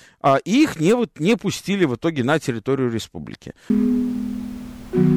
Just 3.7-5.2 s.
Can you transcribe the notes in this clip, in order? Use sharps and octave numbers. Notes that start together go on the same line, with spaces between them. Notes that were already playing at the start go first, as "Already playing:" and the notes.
Already playing: G#3 B3 G#4
D#3 F#3 B3 F#4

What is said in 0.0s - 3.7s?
а, и их не, вот, не пустили в итоге на территорию республики.